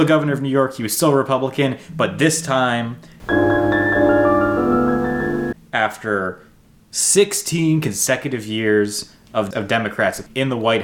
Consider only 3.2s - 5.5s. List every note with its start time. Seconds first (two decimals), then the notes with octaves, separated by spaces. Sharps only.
3.29 G#2 G#3 D4 F4 G#6
3.50 G#6
3.72 A6
3.92 G#2 G#3 D4 F4 G#6
4.09 F6
4.25 D6
4.41 F6
4.57 D2 D3 G#3 B3 F4 E6
4.72 E6
4.88 G#6
5.04 A6
5.20 D2 D3 G#3 B3 F4 G#6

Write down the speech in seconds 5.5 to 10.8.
after 16 consecutive years of, of Democrats in the White